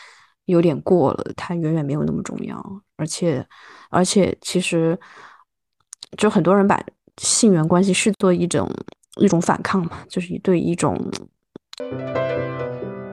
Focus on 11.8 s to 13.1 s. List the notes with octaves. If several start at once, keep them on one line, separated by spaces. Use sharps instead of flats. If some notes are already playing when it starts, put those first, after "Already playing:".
Already playing: C4 B4 D5
C3
E5
D5
C3 C5 E5
B4 D5
C3
B2 B4
G3